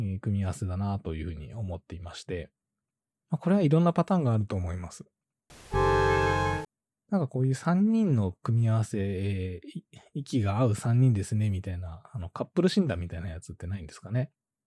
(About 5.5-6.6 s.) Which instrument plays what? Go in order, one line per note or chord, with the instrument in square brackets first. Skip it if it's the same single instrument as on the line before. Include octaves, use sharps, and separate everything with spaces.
[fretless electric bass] F#1 [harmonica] D#3 C5 G#5 [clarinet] G4 [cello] A4